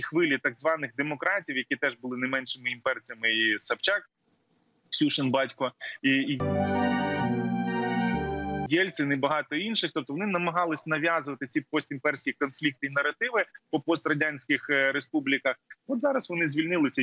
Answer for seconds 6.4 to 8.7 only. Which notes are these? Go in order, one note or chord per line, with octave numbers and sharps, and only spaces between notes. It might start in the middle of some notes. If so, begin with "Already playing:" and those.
Already playing: F#2 D3 G3 B3 D5
F#5
G5
F#2 D3 G3 B3 A#5
F#5
G5
B2 F#3 A#3
G5
B2 F#3 A#3 A#5
F#5
G5
D2 D3 G3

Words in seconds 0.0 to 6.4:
хвилі так званих демократів, які теж були не меншими імперцями і Собчак. Ксюшин батько і і